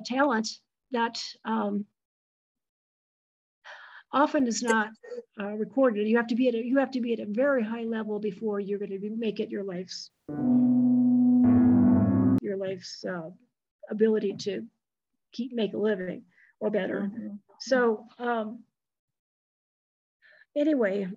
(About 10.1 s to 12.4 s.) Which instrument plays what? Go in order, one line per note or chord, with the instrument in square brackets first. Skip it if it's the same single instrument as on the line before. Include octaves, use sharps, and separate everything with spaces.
[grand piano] D3
[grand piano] C3 [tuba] B3
[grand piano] A2
A2
G2
A2
[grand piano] A2 [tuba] C4
[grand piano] B2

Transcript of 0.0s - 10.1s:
talent that um, often is not uh, recorded. You have to be at a, you have to be at a very high level before you're going to make it your life's